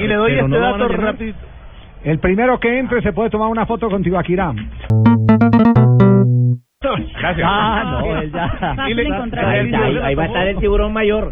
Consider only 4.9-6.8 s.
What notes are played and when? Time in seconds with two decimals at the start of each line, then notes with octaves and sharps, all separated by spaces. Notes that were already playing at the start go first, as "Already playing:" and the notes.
Already playing: A2
5.06 A#3
5.29 A3
5.41 A#3
5.53 A#3
5.59 A3
5.65 A#3
5.76 B2 A3
6.00 G3